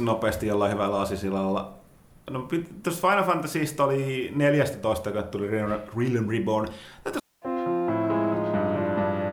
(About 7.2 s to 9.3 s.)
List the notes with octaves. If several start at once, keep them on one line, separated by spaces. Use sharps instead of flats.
C4 F4
F3
A2 E4
G#3
F3 D#4
G2
F3 D4
G2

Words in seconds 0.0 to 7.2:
nopeasti jollain hyvällä asisilalla. No, tuossa Final Fantasysta oli 14, joka tuli Realm Reborn. Täytyy